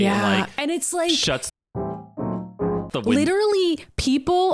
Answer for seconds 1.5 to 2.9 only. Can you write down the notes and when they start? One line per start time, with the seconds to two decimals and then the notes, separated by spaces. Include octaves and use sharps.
1.75 A2 E3 G3 C4 E4
2.17 A#2 F#3 A3 C4 D#4
2.59 A1 G#2 F3 G#3